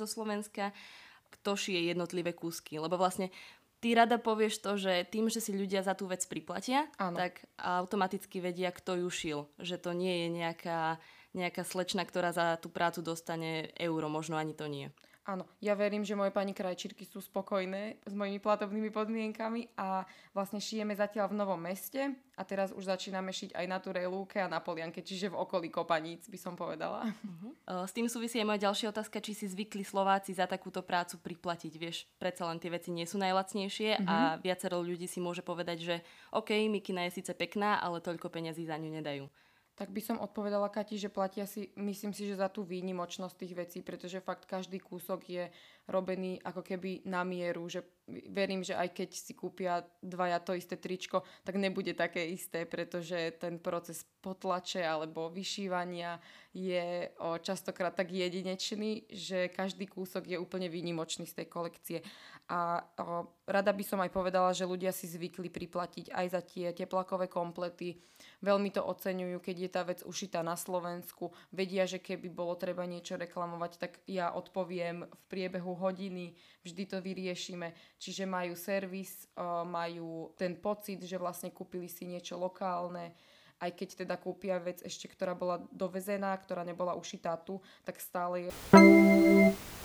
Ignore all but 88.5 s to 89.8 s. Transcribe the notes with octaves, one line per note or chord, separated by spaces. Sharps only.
G3 E4 C7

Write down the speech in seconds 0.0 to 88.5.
je zo Slovenska, kto šije jednotlivé kúsky, lebo vlastne ty rada povieš to, že tým, že si ľudia za tú vec priplatia, Áno. tak automaticky vedia, kto ju šil. Že to nie je nejaká, nejaká slečna, ktorá za tú prácu dostane euro, možno ani to nie. Áno, ja verím, že moje pani krajčírky sú spokojné s mojimi platobnými podmienkami a vlastne šijeme zatiaľ v Novom meste a teraz už začíname šiť aj na Turej lúke a na Polianke, čiže v okolí Kopaníc by som povedala. Uh-huh. S tým súvisí aj moja ďalšia otázka, či si zvykli Slováci za takúto prácu priplatiť. Vieš, predsa len tie veci nie sú najlacnejšie uh-huh. a viacero ľudí si môže povedať, že OK, mikina je síce pekná, ale toľko peňazí za ňu nedajú tak by som odpovedala Kati, že platia si, myslím si, že za tú výnimočnosť tých vecí, pretože fakt každý kúsok je robený ako keby na mieru, že verím, že aj keď si kúpia dvaja to isté tričko, tak nebude také isté, pretože ten proces potlače alebo vyšívania je častokrát tak jedinečný, že každý kúsok je úplne výnimočný z tej kolekcie. A rada by som aj povedala, že ľudia si zvykli priplatiť aj za tie teplakové komplety. Veľmi to oceňujú, keď je tá vec ušitá na Slovensku. Vedia, že keby bolo treba niečo reklamovať, tak ja odpoviem v priebehu hodiny, vždy to vyriešime. Čiže majú servis, majú ten pocit, že vlastne kúpili si niečo lokálne, aj keď teda kúpia vec ešte, ktorá bola dovezená, ktorá nebola ušitá tu, tak stále